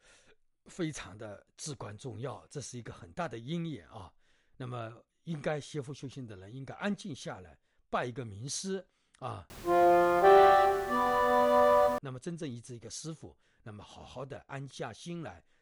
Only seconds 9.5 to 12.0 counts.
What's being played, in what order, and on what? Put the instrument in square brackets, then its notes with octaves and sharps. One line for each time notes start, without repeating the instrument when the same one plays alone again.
[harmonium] F3 F4
F#4 G4 D5 E5 G5
B3 D5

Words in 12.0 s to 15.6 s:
那么，真正医治一个师傅，那么好好的安下心来，